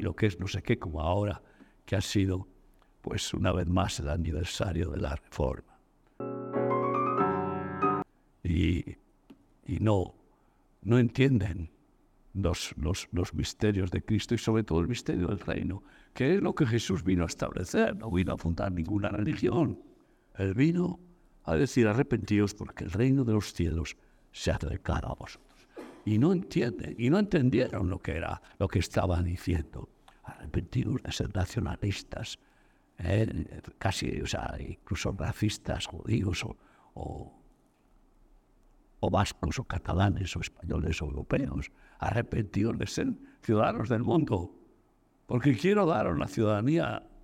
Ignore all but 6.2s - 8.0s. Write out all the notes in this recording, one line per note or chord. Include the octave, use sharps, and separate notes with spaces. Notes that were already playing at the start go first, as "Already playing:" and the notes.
Already playing: B2 G#3 C#4 E6
B2 G#3 C#4
C6
C#6
D6
D#6
F#2 D3 G3 E6
D3 G3 D#6